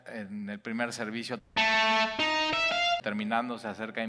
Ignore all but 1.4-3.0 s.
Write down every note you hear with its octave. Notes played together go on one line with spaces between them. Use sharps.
A3
D#4
E5
F5